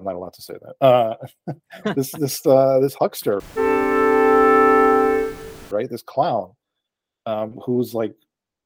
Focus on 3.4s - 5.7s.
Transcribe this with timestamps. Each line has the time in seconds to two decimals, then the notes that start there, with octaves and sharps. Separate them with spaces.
3.57 C4 D4 G4 A4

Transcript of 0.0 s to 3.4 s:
not allowed to say that. Uh, this this uh, this huckster,